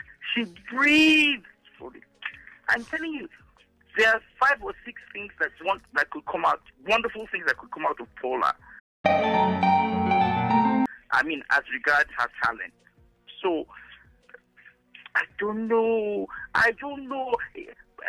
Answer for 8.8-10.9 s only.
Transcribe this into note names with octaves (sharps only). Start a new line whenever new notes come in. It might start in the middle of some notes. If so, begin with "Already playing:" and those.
F#2 D#5 G5
A3 A5
F#3 G5 A#5
F#2
F#2 G5 A#5
A3
F#2
F#3 G5
A#2 F#5 A5
A#2
A3 G5 A#5
C4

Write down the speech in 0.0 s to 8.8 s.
She breathes for it. I'm telling you, there are five or six things that want that could come out, wonderful things that could come out of Paula.